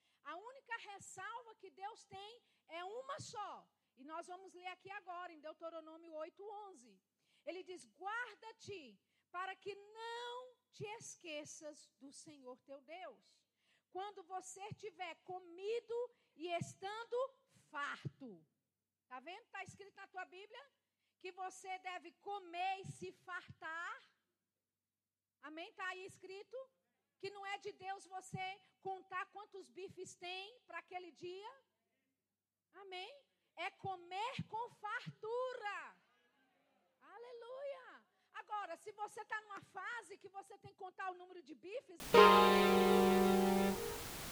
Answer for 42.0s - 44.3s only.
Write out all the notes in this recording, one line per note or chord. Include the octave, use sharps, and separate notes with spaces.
G3 F#4 G#4 A#4 C5 D#5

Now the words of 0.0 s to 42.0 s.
A única ressalva que Deus tem é uma só. E nós vamos ler aqui agora, em Deuteronômio 8:11. Ele diz: Guarda-te para que não te esqueças do Senhor teu Deus. Quando você tiver comido e estando farto. Está vendo? Está escrito na tua Bíblia que você deve comer e se fartar. Amém? Está aí escrito que não é de Deus você contar quantos bifes tem para aquele dia. Amém? É comer com fartura. Aleluia. Agora, se você está numa fase que você tem que contar o número de bifes